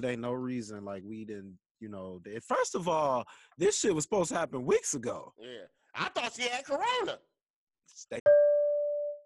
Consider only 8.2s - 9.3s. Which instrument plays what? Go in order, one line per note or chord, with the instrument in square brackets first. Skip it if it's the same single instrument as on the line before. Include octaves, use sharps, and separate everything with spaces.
[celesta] D5